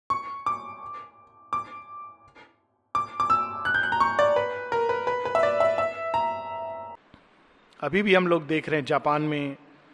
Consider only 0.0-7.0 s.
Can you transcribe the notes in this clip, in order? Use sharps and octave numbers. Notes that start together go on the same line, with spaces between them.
C#6
D6
D6
D6
D6
E6
F#6
G6
F#6
A#5
C#6
D5
B4
A#4
B4
B4
B4
E5
D5
E5
E5
A#5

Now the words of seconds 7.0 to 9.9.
अभी भी हम लोग देख रहे हैं जापान में